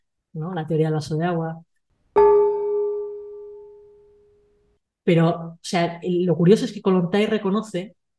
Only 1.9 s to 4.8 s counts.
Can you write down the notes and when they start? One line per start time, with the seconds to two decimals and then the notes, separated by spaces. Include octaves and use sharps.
2.16 G#4 A5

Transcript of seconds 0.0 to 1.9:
¿no? La teoría del vaso de agua.